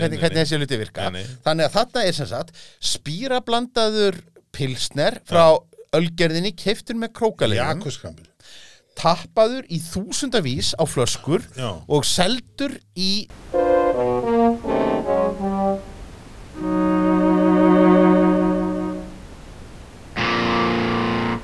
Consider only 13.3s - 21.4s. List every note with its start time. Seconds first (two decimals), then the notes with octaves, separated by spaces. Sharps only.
13.53 D4 F4 B4 C5
13.93 B2
14.23 A#3
14.65 C3 D#3 F#3 A3 A#3 C#4
15.05 F#3 G#3 C#4
15.39 G3
16.59 F#3 D#4
20.17 F2 A#2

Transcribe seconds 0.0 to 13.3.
hvernig, hvernig þessi hluti virka. Þannig að þetta er sem sagt spírablandaður pilsner frá ölgerðinni keiftur með krókalegum tappaður í þúsundavís á flöskur Já. og seldur í